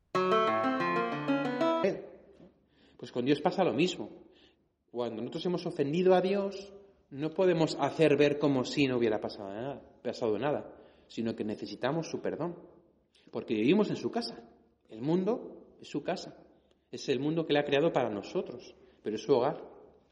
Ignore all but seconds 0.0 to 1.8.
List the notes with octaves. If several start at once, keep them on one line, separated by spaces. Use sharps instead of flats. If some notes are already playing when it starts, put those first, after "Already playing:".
F#3
A3
A2
C4
F3
A#3
D3
C#4
B3
E4